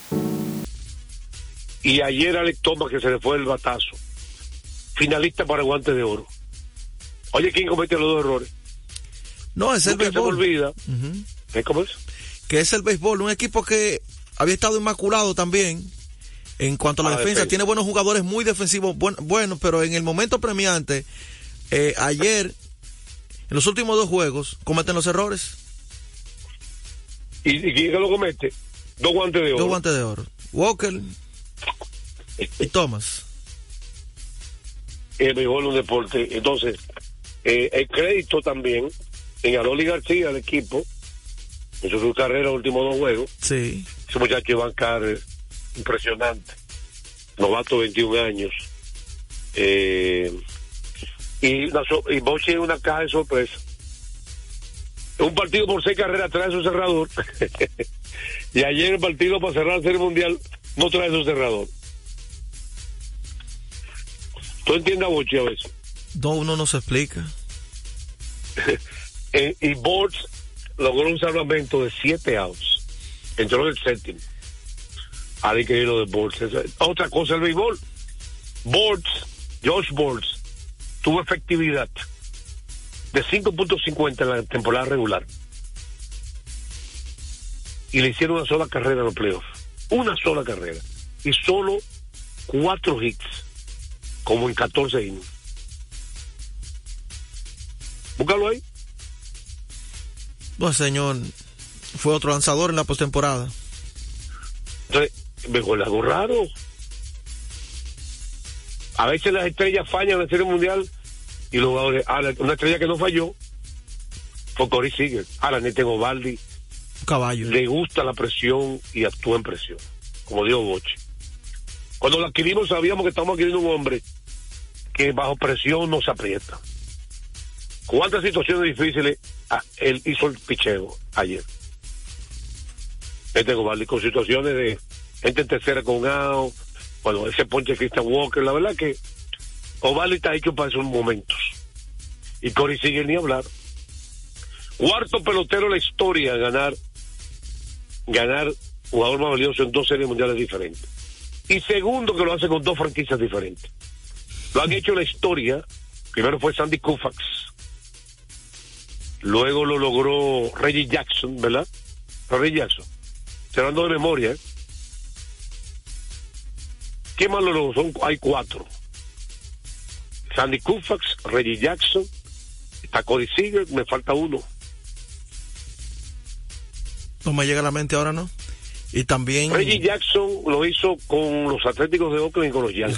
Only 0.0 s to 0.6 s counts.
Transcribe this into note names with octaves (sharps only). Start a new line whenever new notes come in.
G#2 D#3 F#3 A3